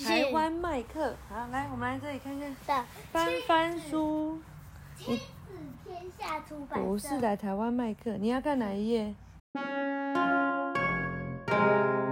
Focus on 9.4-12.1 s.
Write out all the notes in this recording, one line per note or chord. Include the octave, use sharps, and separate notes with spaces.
C#4
F4
F1 C#5
C3 G#3 A#4